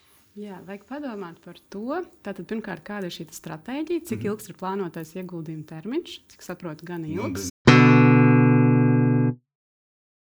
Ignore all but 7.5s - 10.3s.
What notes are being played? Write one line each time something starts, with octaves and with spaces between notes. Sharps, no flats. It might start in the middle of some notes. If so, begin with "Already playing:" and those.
B2 D3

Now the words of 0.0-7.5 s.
Jā, vajag padomāt par to. Tātad, pirmkārt, kāda ir šī stratēģija, cik mm. ilgs ir plānotais ieguldījuma termiņš, cik saprotu, gan nu, ilgs.